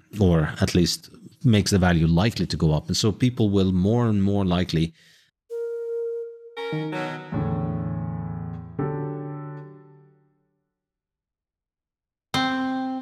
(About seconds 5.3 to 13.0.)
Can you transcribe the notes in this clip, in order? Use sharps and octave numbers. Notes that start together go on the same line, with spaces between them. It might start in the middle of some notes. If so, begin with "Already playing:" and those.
A#4
C#4 A#4
D#3
B2 F#3
E2 A2 D3
D3 F#3 G4 A4
C4